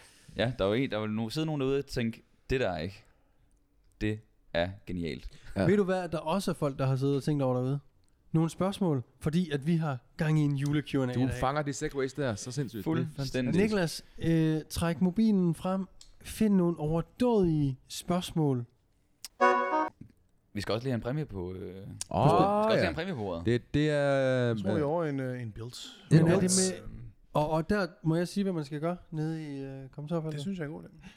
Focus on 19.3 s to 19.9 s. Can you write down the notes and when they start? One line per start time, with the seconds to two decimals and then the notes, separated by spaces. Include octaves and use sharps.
19.41 B3 F#4 C#5
19.72 D#4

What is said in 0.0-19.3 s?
Ja, der var en, der var nu sidde nogen derude og tænke, det der er ikke, det er genialt. Ja. Ved du hvad, der også er folk, der har siddet og tænkt over derude? Nogle spørgsmål, fordi at vi har gang i en jule Q&A i Du dag. fanger de segways der, så sindssygt. Det Fuldstændig. Niklas, øh, træk mobilen frem. Find nogle overdådige spørgsmål